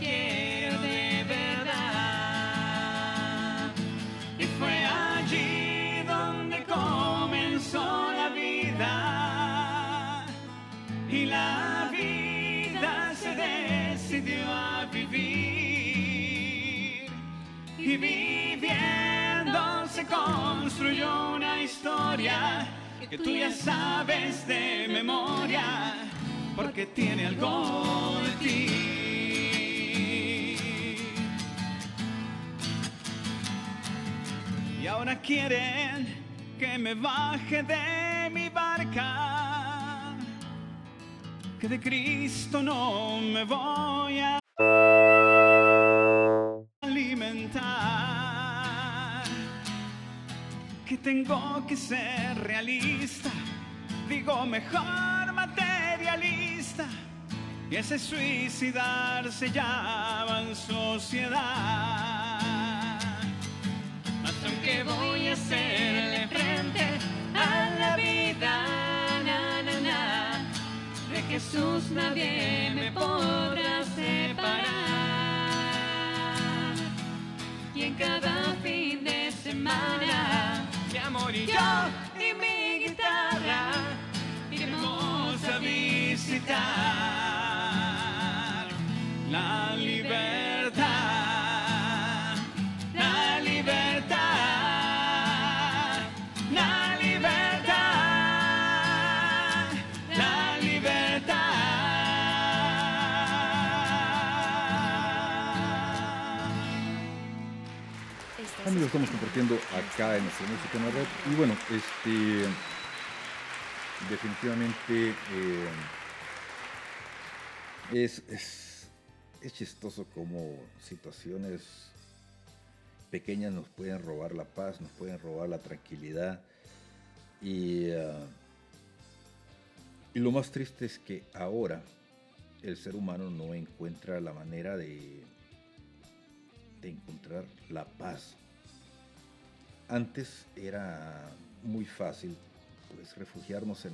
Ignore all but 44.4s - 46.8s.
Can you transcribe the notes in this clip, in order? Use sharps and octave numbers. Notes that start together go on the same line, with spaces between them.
A2 E5 E7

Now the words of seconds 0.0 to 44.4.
quiero de construyó una historia que tú ya sabes de memoria, porque tiene algo de ti. Y ahora quieren que me baje de mi barca, que de Cristo no me voy a